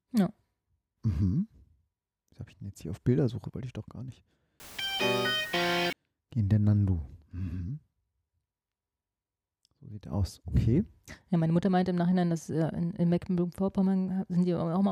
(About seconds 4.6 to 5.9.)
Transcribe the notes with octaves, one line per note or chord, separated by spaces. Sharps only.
G5
B2 G3 D#5
F#6 A#6
F3 B3 C#4 F4 G6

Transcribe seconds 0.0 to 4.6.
Ja. Mhm. Was habe ich denn jetzt hier auf Bildersuche? Wollte ich doch gar nicht.